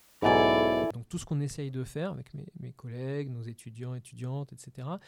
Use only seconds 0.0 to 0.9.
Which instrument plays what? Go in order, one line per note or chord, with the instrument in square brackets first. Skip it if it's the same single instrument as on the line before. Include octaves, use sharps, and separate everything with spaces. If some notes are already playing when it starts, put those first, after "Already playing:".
[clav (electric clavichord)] B1 G#2 [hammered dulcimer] E4 G#5 [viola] A4 D5